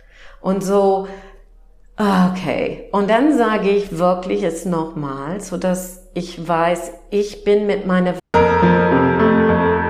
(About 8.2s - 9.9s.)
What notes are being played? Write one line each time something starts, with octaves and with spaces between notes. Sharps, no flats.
F2 A#4
F3
C3
A3
F2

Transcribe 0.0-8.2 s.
Und so, okay. Und dann sage ich wirklich es nochmal, so dass ich weiß, ich bin mit meiner